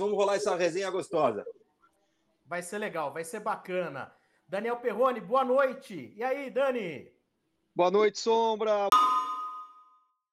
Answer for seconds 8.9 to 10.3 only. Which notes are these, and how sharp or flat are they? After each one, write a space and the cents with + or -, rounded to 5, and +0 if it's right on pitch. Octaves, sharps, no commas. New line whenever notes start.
C6 -35 D#6 +0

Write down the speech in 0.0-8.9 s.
Vamos rolar essa resenha gostosa. Vai ser legal, vai ser bacana. Daniel Perrone, boa noite. E aí, Dani? Boa noite, Sombra.